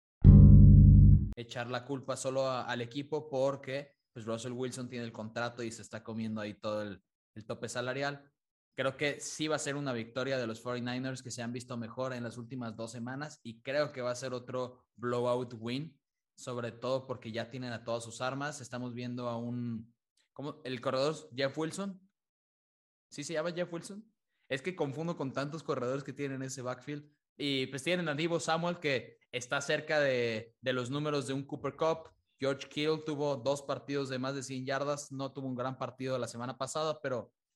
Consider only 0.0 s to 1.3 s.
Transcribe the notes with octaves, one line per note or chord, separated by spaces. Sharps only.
G1 C#2